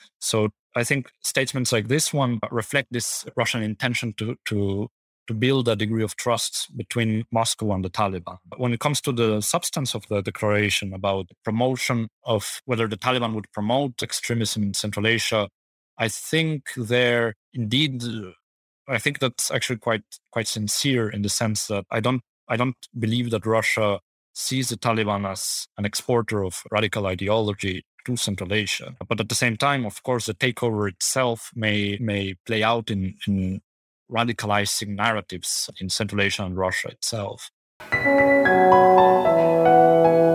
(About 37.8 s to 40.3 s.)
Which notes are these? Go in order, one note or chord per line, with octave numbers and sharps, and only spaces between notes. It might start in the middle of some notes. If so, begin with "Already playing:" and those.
B6
C#4
B6
F#3 G#6
B5
A5
E3 E5
F#5
G#5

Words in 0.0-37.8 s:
So I think statements like this one reflect this Russian intention to to to build a degree of trust between Moscow and the Taliban. But When it comes to the substance of the declaration about promotion of whether the Taliban would promote extremism in Central Asia, I think there indeed I think that's actually quite quite sincere in the sense that I don't I don't believe that Russia sees the Taliban as an exporter of radical ideology to Central Asia. But at the same time, of course, the takeover itself may may play out in, in radicalizing narratives in Central Asia and Russia itself.